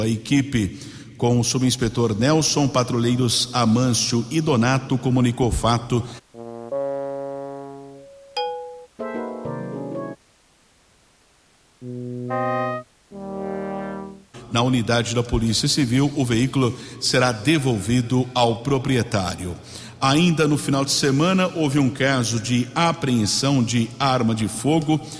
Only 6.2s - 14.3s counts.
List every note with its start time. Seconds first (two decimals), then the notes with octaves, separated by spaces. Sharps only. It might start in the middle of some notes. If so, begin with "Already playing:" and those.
6.34 A#2
6.72 C#3 C#5
8.37 B4 G#5
8.99 A#3 G#4 A4 C5 E5
9.14 A#3 D#4 F#4 A#4 B4
9.45 C3 D#3 A#3 A#4 C5 D5
9.59 F#3
9.72 C#4 D4 G#4
9.91 E4 C#5
11.82 B2
12.31 C4 D#5
13.12 D#2 G3